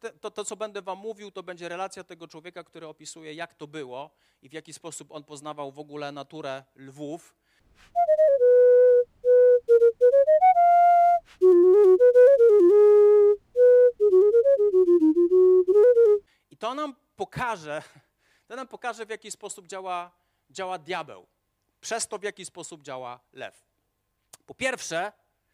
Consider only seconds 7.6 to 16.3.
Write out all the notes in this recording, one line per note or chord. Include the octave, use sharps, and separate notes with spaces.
F5
D#5
D#5
C#5
B4
B4
A#4
A#4
B4
C#5
D#5
F#5
F5
F#4
F4
F#4
G#4
F#4
B4
B4
C#5
A#4
G#4
F4
G#4
B4
G#4
F#4
G#4
A#4
C#5
G#4
F#4
F4
D#4
F4
F#4
F#4
G#4
B4
A#4
G#4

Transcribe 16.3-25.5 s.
I to nam pokaże, to nam pokaże, w jaki sposób działa, działa diabeł. Przez to, w jaki sposób działa lew. Po pierwsze,